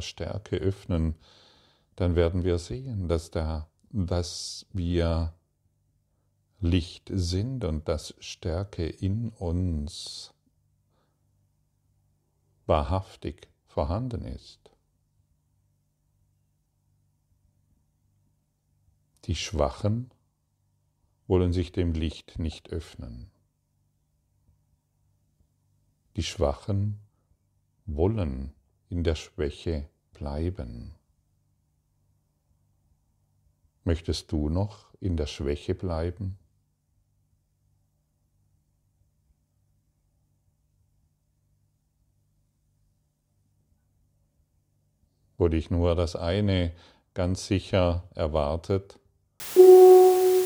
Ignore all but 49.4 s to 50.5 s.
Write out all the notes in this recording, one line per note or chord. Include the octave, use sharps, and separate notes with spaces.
F#4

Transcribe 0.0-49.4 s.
Stärke öffnen, dann werden wir sehen, dass, da, dass wir Licht sind und dass Stärke in uns wahrhaftig vorhanden ist. Die Schwachen wollen sich dem Licht nicht öffnen. Die Schwachen wollen in der Schwäche bleiben. Möchtest du noch in der Schwäche bleiben? Wo dich nur das eine ganz sicher erwartet,